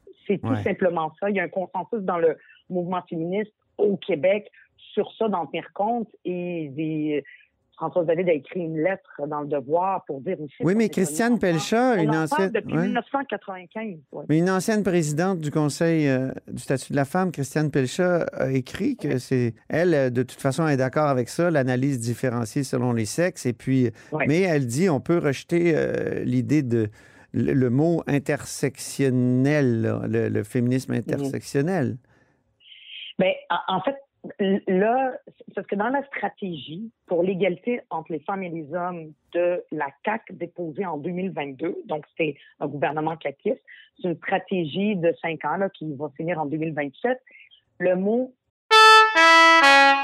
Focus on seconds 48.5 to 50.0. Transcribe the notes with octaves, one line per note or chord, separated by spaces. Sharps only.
A4
E4
C#4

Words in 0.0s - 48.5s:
C'est tout Ouais. simplement ça. Il y a un consensus dans le mouvement féministe au Québec sur ça, d'en tenir compte. Et des, Françoise David a écrit une lettre dans le Devoir pour dire aussi. Oui, mais Christiane on une ancienne- depuis ouais. 1995. ouais. Mais une ancienne présidente du Conseil euh, du statut de la femme, Christiane Pelchat, a écrit que c'est elle, euh, de toute façon, est d'accord avec ça, l'analyse différenciée selon les sexes. Et puis, Ouais. mais elle dit, on peut rejeter euh, l'idée de le, le mot intersectionnel, là, le, le féminisme intersectionnel. Ben, en en fait, là, c'est parce que dans la stratégie pour l'égalité entre les femmes et les hommes de la CAC déposée en 2022, donc c'était un gouvernement caquiste, c'est une stratégie de cinq ans là, qui va finir en 2027. Le mot